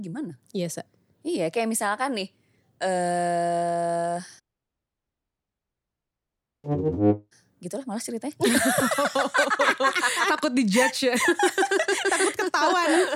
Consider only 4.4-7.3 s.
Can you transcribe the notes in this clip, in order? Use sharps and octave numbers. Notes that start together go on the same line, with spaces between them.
D3
F#2
D#3
F2
G#2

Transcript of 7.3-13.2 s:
gitulah malas ceritanya. takut dijudge ya Takut ketahuan.